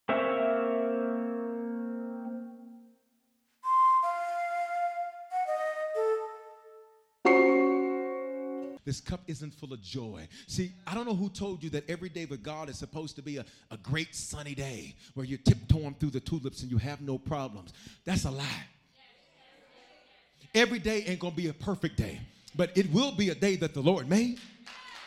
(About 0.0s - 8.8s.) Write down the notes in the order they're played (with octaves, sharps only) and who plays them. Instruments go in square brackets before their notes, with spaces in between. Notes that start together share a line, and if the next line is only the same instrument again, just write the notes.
[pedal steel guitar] A#3 C4 C#5 E5
[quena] C6
F5
F#5
D#5
A4
[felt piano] C#4 F#4 C5 C#6 C7 C#7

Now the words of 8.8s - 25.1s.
This cup isn't full of joy. See, I don't know who told you that every day with God is supposed to be a, a great sunny day where you're tiptoeing through the tulips and you have no problems. That's a lie. Every day ain't gonna be a perfect day, but it will be a day that the Lord made.